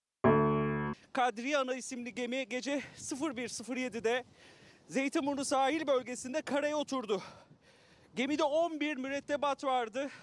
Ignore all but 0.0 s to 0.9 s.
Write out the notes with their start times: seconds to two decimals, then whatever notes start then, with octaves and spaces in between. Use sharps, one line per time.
0.24 D2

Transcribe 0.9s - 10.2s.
Kadriye Ana isimli gemi gece 01.07'de Zeytinburnu sahil bölgesinde karaya oturdu. Gemide 11 mürettebat vardı.